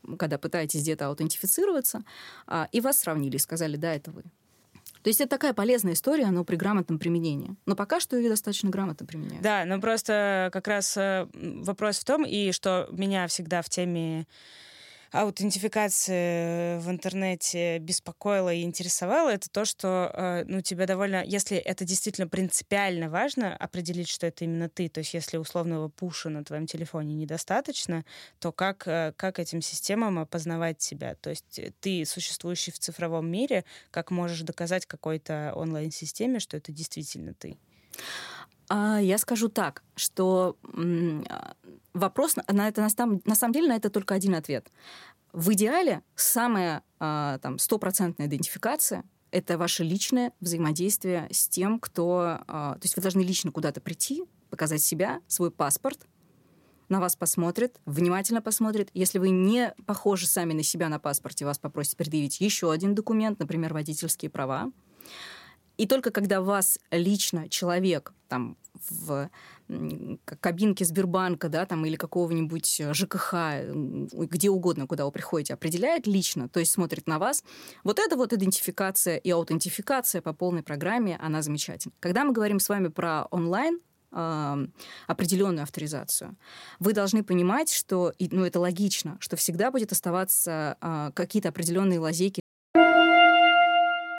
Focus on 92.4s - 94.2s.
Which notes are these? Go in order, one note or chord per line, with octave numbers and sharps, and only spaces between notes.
E4 F5